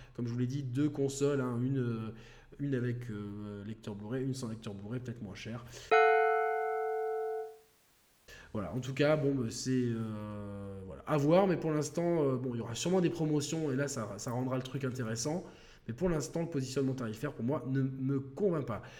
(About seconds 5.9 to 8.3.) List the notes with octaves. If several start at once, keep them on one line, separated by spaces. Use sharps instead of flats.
A4 F5 F#5 F#6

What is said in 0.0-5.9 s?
comme je vous l'ai dit, deux consoles, hein, une, euh, une avec euh, lecteur Blu-ray, une sans lecteur Blu-ray, peut-être moins cher.